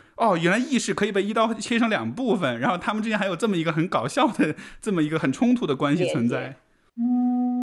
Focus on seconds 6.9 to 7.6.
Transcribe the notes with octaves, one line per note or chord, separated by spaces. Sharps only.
A#3
B3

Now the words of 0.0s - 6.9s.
哦，原来意识可以被一刀切成两部分，然后他们之间还有这么一个很搞笑的这么一个很冲突的关系存在。